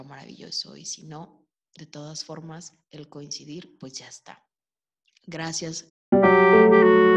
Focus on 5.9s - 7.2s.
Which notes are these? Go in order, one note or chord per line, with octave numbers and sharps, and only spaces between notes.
G3
F#3 G4
A3
G4
F#4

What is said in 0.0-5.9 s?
maravilloso. Y si no, de todas formas, el coincidir, pues ya está. Gracias